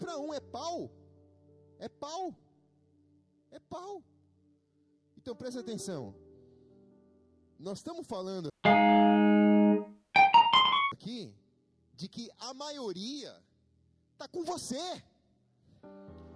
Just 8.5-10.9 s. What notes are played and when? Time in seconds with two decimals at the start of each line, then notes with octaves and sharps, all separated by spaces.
8.65 G#3 D#4 F5
10.16 G5
10.34 A#5
10.53 C6
10.65 C6
10.72 C#6